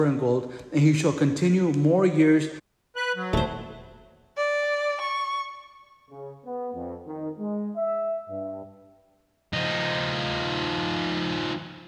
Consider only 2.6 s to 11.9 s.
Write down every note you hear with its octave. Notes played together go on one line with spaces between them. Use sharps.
B4 F#6
F#3
D#1 A3 C5
D5
C#6
C#3
B3
F2
D#3
G#3
E5
G2
F3 D#4